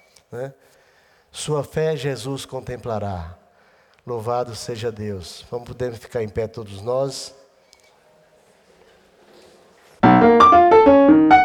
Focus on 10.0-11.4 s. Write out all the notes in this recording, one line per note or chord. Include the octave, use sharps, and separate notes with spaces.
B1
A#3
D6
F4
A4
C#4
D#3
F#5